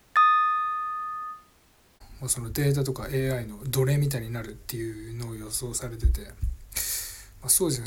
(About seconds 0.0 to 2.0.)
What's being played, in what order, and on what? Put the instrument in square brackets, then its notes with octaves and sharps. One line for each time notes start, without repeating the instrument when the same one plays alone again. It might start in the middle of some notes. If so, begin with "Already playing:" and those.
[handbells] D#6 A6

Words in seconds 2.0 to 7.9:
もうそのデータとか AI の奴隷みたいになるっていうのを予想されてて、まあ、そうですね。